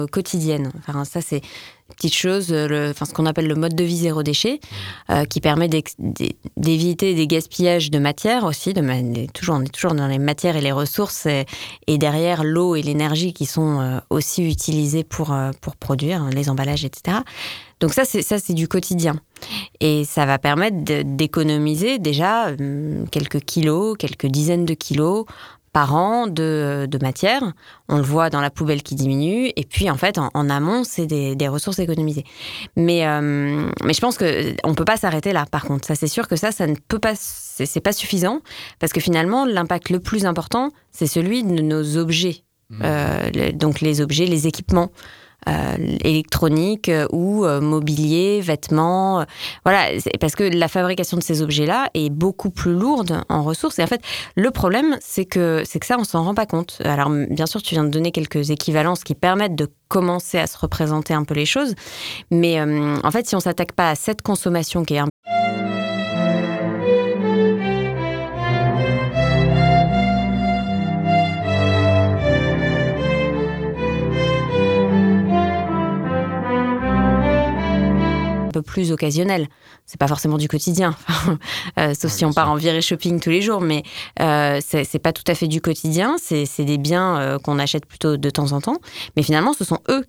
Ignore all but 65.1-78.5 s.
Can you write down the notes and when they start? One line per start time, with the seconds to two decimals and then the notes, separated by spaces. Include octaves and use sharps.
65.30 A2 G3 F5
65.69 E5
66.07 A2 F3
66.83 A2 G3 B4
67.22 A4
67.60 C2 C3 G3 G4
67.98 E4
68.37 C2 B2 G3 F4
68.75 C5
69.14 C2 C3 E3 E5
69.52 F5
69.90 C2 B2 G3 F5
70.29 F5
70.67 G2 E3 G3
71.05 F5
71.43 G2 D3 G3 E5
72.21 D2 C3 E3 D5
72.60 D5
72.97 D2 D3 F3 C5
73.36 A4
73.74 D2 C3 E3 B4
74.12 C5
74.51 G2 E3 G3 B4
74.90 A4
75.27 F2 D3 G3 F4
75.67 E4
76.04 G2 F3 C4
76.43 B3
76.81 C2 B2 G3 C4
77.20 D4
77.57 D2 D3 G3 E4
77.96 E4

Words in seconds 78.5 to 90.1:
peu plus occasionnelle, c'est pas forcément du quotidien, euh, sauf si on part en virée shopping tous les jours, mais euh, c'est pas tout à fait du quotidien. C'est c'est des biens qu'on achète plutôt de temps en temps. Mais finalement, ce sont eux